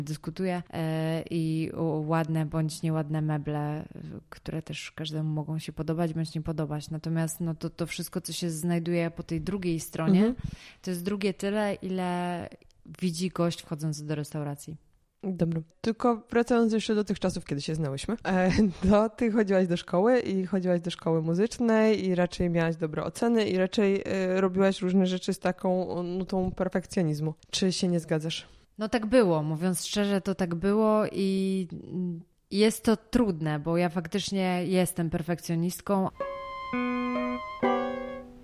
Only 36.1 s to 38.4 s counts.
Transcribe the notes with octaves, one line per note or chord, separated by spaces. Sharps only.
C#5 C6
B3
D#5
B3 G4 C5 C#5 B5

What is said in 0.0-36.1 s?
dyskutuje yy, i ładne bądź bądź nieładne meble, które też każdemu mogą się podobać bądź nie podobać. Natomiast no to, to wszystko, co się znajduje po tej drugiej stronie, mhm. to jest drugie tyle, ile widzi gość wchodząc do restauracji. Dobra. Tylko wracając jeszcze do tych czasów, kiedy się znałyśmy, e, to ty chodziłaś do szkoły i chodziłaś do szkoły muzycznej i raczej miałaś dobre oceny i raczej e, robiłaś różne rzeczy z taką nutą perfekcjonizmu. Czy się nie zgadzasz? No tak było, mówiąc szczerze, to tak było i jest to trudne, bo ja faktycznie jestem perfekcjonistką,